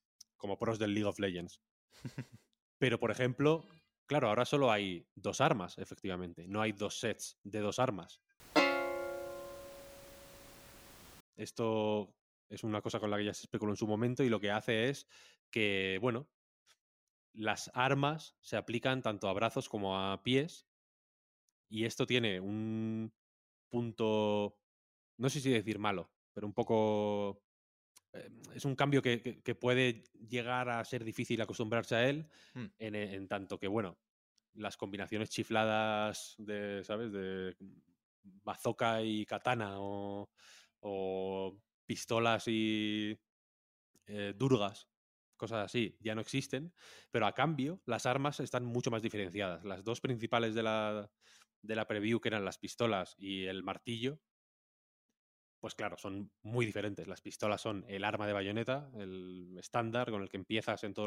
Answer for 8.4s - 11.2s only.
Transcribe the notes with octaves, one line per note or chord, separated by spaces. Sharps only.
C#4 F4 C5 E5 F5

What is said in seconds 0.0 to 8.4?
como pros del League of Legends. Pero, por ejemplo, claro, ahora solo hay dos armas, efectivamente. No hay dos sets de dos armas.